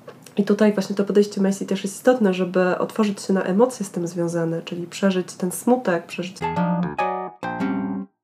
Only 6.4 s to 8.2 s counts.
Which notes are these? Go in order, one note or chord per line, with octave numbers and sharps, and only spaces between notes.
E2 G#4 A5
F3 F#3 D4 D#4
D2
F#3 D5 D#5 F#5 G#5
A#1 C5 G5
G3 C4 C#4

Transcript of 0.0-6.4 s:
i tutaj właśnie to podejście Messi też jest istotne, żeby otworzyć się na emocje z tym związane, czyli przeżyć ten smutek, przeżyć